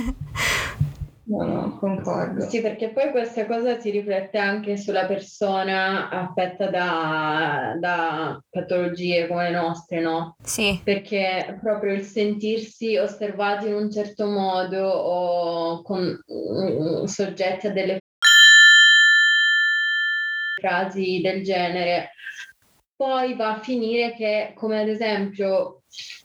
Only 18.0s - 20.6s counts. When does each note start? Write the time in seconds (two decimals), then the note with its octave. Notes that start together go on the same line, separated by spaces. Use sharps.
18.22 F6 A6 G7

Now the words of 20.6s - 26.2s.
frasi del genere, poi va a finire che, come ad esempio,